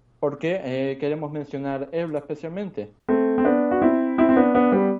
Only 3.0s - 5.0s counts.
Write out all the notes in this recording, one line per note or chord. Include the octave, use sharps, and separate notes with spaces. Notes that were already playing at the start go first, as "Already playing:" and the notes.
A3 C4
C4
B3 D4
F#4
C4 E4
C4 E4
C4
B3 D4
B3 D4
G3 B3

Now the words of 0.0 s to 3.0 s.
por qué eh, queremos mencionar Ebla especialmente?